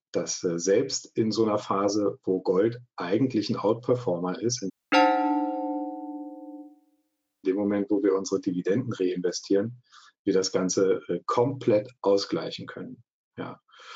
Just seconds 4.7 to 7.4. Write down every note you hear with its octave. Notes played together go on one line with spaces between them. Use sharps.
D4 D#4 C5 F#5 A5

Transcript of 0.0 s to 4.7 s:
dass äh, selbst in so einer Phase, wo Gold eigentlich ein Outperformer ist, in